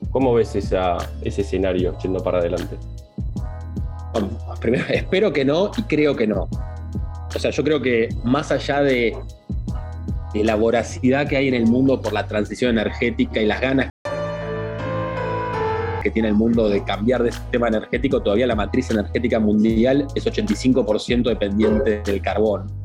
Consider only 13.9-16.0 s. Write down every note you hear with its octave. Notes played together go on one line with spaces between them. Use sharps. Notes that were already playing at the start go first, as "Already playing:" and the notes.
A1 D5
A2
A1 C5
A2 B4
F#1 A4